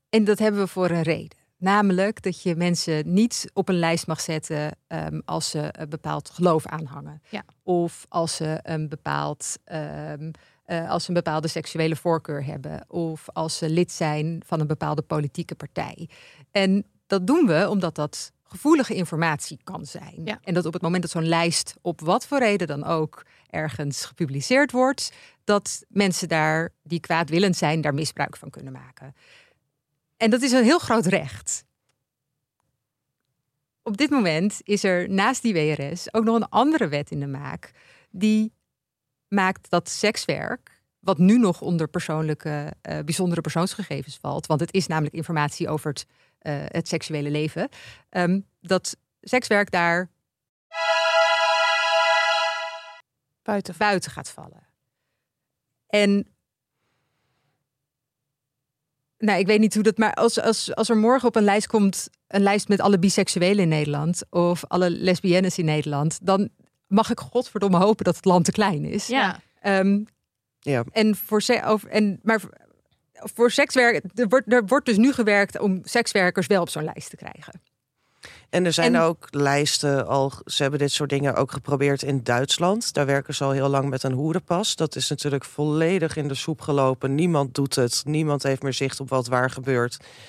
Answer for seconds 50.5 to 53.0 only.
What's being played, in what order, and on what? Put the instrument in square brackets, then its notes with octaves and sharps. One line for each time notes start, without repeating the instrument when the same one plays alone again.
[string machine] E5 G#5 B5 F6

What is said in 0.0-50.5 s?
En dat hebben we voor een reden. Namelijk dat je mensen niet op een lijst mag zetten ehm, als ze een bepaald geloof aanhangen. Ja. Of als ze een bepaald ehm, eh, als ze een bepaalde seksuele voorkeur hebben. Of als ze lid zijn van een bepaalde politieke partij. En dat doen we omdat dat gevoelige informatie kan zijn. Ja. En dat op het moment dat zo'n lijst op wat voor reden dan ook ergens gepubliceerd wordt, dat mensen daar die kwaadwillend zijn, daar misbruik van kunnen maken. En dat is een heel groot recht. Op dit moment is er naast die WRS ook nog een andere wet in de maak die maakt dat sekswerk, wat nu nog onder persoonlijke, eh, bijzondere persoonsgegevens valt, want het is namelijk informatie over het, het seksuele leven, ehm, dat sekswerk daar